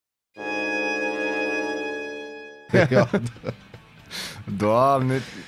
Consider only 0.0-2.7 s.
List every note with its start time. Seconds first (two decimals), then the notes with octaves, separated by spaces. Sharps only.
0.38 D2 G#2 G#5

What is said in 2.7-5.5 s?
perioadă. Doamne.